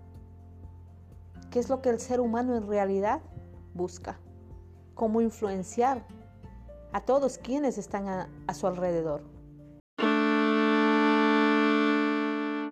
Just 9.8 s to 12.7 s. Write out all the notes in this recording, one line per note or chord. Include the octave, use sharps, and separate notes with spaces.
A3 D4